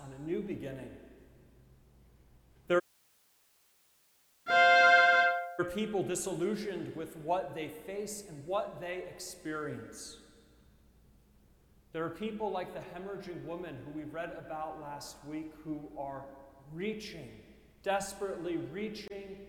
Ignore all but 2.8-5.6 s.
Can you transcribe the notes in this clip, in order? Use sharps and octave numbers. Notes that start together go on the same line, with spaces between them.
C5 F5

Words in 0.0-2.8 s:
on a new beginning there